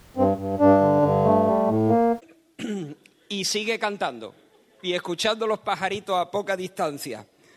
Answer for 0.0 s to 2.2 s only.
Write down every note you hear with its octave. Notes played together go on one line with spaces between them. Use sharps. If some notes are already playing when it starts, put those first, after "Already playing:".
G2 C4
G2
G2 D4
D3
G2
A3
G3
A2
A#3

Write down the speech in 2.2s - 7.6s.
y sigue cantando y escuchando los pajaritos a poca distancia.